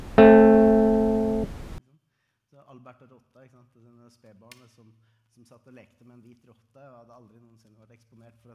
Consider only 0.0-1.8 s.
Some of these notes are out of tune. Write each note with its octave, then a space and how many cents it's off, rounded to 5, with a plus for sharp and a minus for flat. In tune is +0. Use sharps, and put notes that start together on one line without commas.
A3 +0 C4 +30